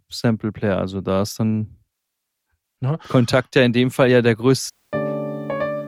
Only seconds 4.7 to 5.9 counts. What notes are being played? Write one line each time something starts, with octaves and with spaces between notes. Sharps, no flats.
D3 A3 C#4 G4 D5
C#5
D5